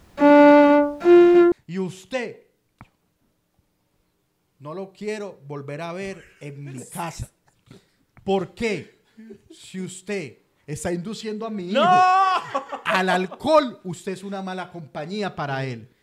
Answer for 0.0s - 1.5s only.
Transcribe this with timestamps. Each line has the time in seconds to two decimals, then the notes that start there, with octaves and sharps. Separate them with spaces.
0.21 D4
1.03 F4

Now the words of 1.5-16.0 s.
Y usted no lo quiero volver a ver en mi casa. ¿Por qué? Si usted está induciendo a mi hijo al alcohol, usted es una mala compañía para él.